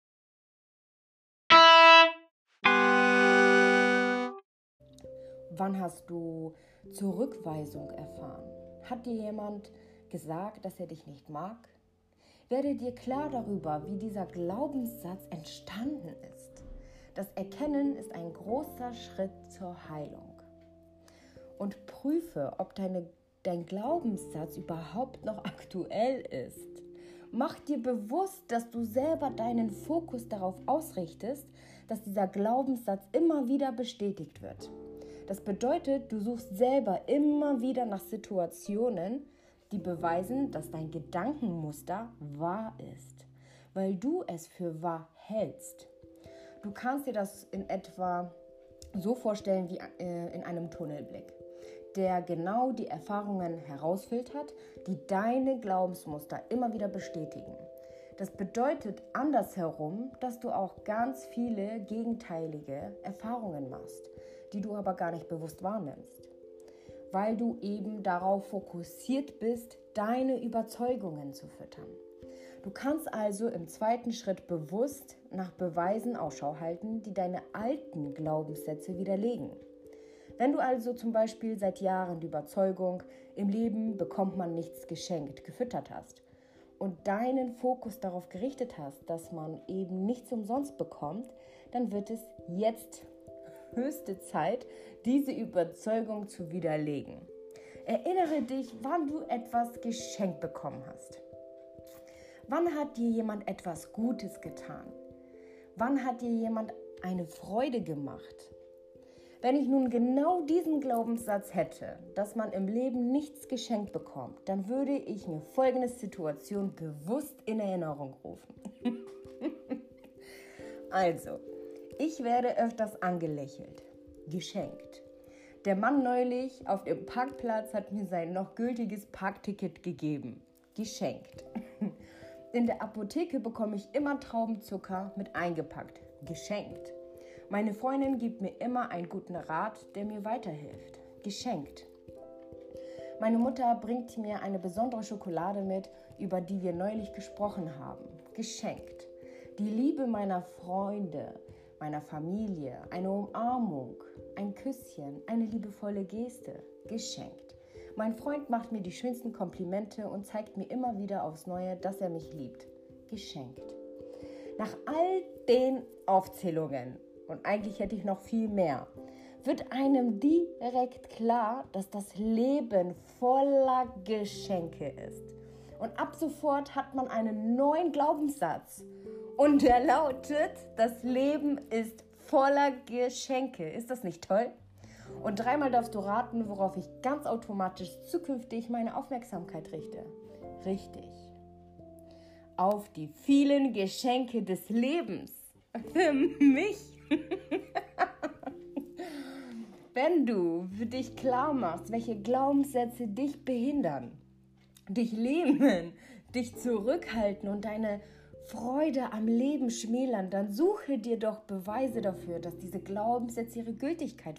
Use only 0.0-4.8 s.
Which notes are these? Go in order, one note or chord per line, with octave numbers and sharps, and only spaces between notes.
E4
G3 B3 G4 G#5 C6 F#6